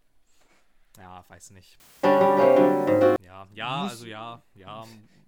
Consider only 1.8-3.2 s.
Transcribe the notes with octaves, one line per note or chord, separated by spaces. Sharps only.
D3 G3 C#4 D4
G3
C3 A#3 C#4 G4
D3 F#3 G3
G#2
C4 F4 F#4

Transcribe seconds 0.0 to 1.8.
Ja, weiß nicht.